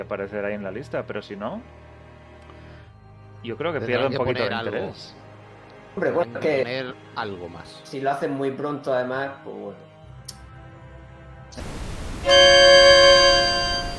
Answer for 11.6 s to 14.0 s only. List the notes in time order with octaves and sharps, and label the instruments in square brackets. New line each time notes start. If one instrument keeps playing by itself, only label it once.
[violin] F4 G6 [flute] C#5